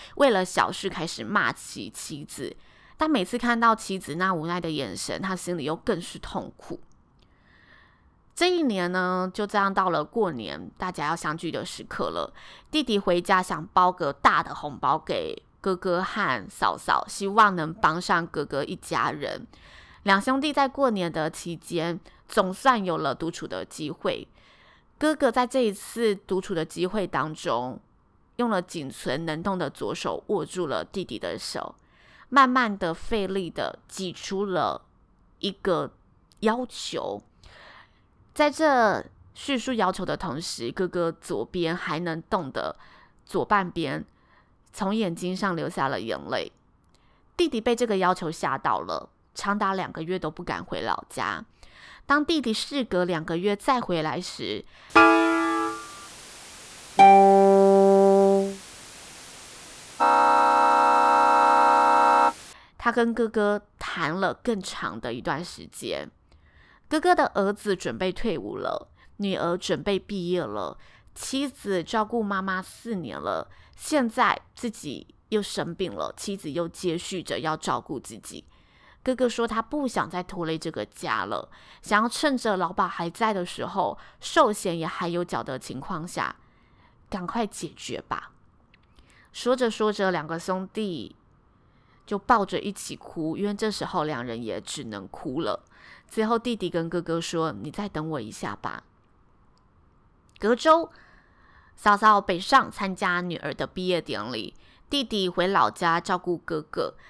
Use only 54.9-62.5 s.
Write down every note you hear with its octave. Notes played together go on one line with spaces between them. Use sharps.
E4 A4 G#5 D6 F6 D#7
G3 G5
B3 C#4 D#4 E6